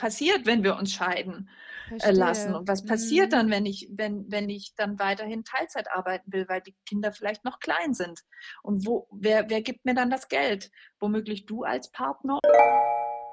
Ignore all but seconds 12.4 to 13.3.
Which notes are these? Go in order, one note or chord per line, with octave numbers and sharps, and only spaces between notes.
D5
A#4
F5
G#5